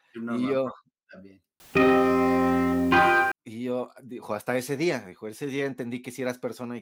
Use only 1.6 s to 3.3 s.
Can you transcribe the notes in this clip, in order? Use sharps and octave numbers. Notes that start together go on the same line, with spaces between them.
F2 C4 G4 D#5
F4 B4 D#5 G5